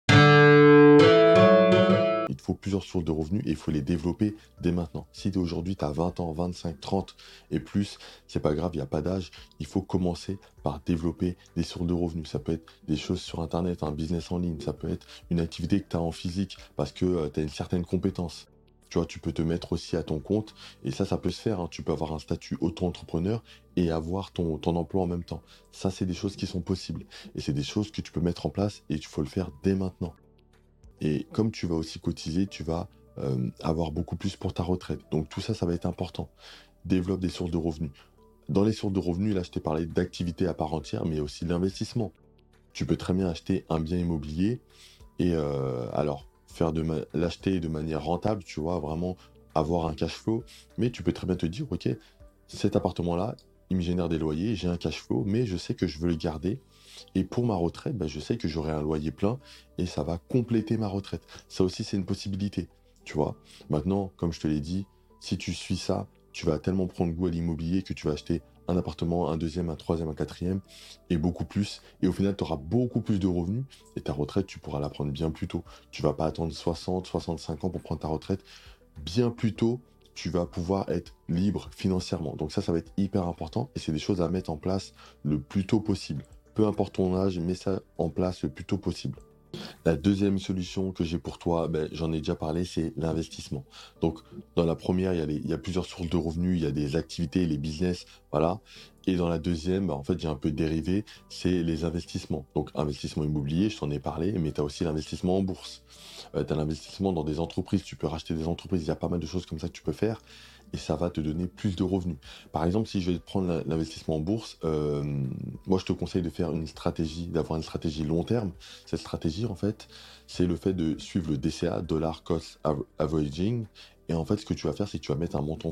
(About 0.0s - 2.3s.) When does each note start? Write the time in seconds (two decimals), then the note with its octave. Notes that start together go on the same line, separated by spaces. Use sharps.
0.09 D3
0.99 E3
1.36 F#3
1.72 F#3
1.90 E3